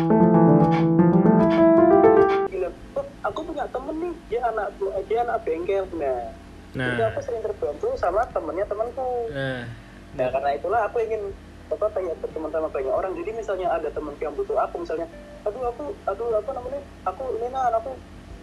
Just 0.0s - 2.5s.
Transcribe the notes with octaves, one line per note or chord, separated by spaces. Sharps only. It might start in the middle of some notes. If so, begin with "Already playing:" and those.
Already playing: E3
A3
F3
E3
D3
E3
E3
F3
G3
A3
E4
E4
F4
G4
A4
G4